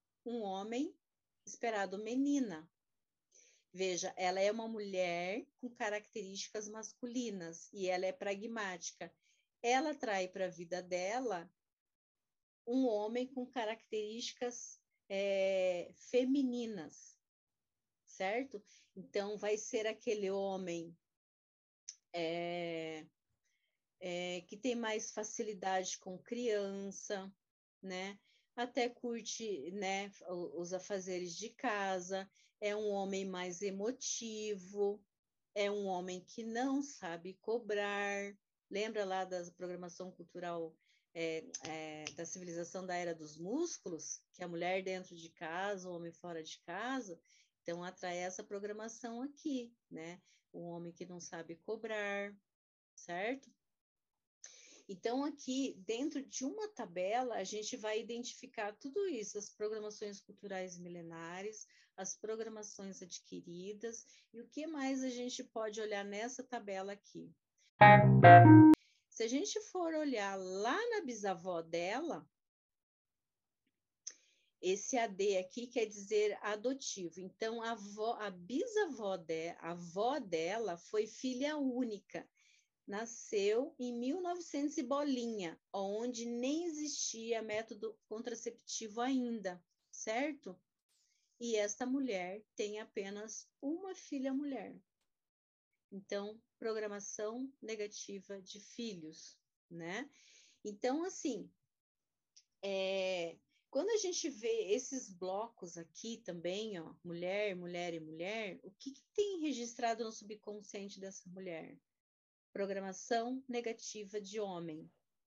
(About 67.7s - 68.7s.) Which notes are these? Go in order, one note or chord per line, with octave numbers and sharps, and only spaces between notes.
C2 D#5 G#5
C2
A#2 C5 F5
D#4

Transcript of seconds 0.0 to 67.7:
um homem esperado menina, Veja, ela é uma mulher com características masculinas e ela é pragmática. Ela trai para a vida dela um homem com características é, femininas, certo? Então, vai ser aquele homem é, é, que tem mais facilidade com criança, né? até curte né, os afazeres de casa, é um homem mais emotivo, é um homem que não sabe cobrar. Lembra lá da programação cultural é, é, da civilização da era dos músculos, que a mulher dentro de casa, o homem fora de casa? Então, atrai essa programação aqui, né? O homem que não sabe cobrar, certo? Então, aqui, dentro de uma tabela, a gente vai identificar tudo isso, as programações culturais milenares, as programações adquiridas, e o que mais a gente pode olhar nessa tabela aqui.